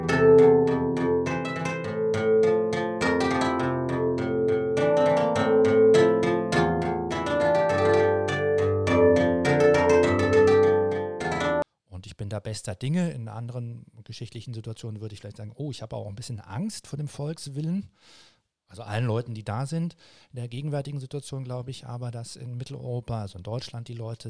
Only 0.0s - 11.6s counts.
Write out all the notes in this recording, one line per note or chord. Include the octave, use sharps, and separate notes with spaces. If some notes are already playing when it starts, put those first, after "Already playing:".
Already playing: E2 E3 G4
C3 A4
E2
F2
F2
E3 C5
E5
E3
C5
A2
A2
F3
F3
F2 A#4
G4
F3
E4
C3
F2
A2
A2
E3 D4
C4
E3
A#3
A2 C4
A2
F3 E4
F3
E2 F4
E2
E3 E4
D4
E3 F4
G4
G2 A4
G4
F4
G4
F3
D3 D5
G2
F2 D5
F3
D3 A#4
A4
F2 A#4
C5
G2 E5
A4
G2 A4
G4
F3
F3
E2 F4
E4
D4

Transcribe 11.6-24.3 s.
Und ich bin da bester Dinge. In anderen geschichtlichen Situationen würde ich vielleicht sagen, oh, ich habe auch ein bisschen Angst vor dem Volkswillen also allen Leuten, die da sind. In der gegenwärtigen Situation glaube ich aber, dass in Mitteleuropa, also in Deutschland, die Leute